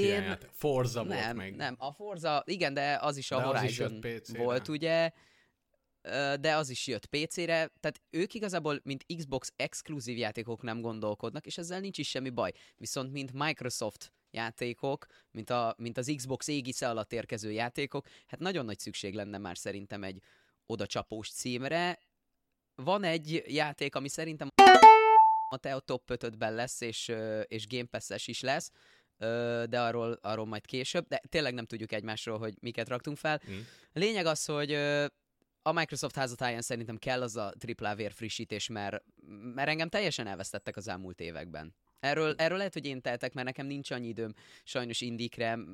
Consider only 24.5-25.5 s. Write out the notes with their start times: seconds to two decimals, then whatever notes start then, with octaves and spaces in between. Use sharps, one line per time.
24.59 G4
24.67 F#4
24.74 E5
24.82 A4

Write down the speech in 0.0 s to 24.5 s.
idén... ilyen Forza nem, volt még. Nem, a Forza, igen, de az is a de Horizon is volt, ugye, de az is jött PC-re, tehát ők igazából, mint Xbox exkluzív játékok nem gondolkodnak, és ezzel nincs is semmi baj. Viszont, mint Microsoft játékok, mint, a, mint az Xbox égisze alatt érkező játékok, hát nagyon nagy szükség lenne már szerintem egy oda csapós címre. Van egy játék, ami szerintem